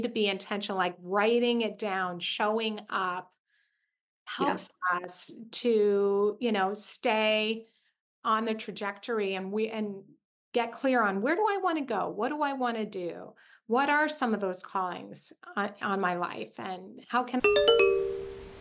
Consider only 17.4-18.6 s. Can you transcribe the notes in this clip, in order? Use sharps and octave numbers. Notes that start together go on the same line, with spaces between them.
G#4
D5
A#4
G4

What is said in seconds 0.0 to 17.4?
to be intentional, like writing it down, showing up helps yeah. us to, you know, stay on the trajectory and we and get clear on where do I want to go? What do I want to do? What are some of those callings on, on my life? And how can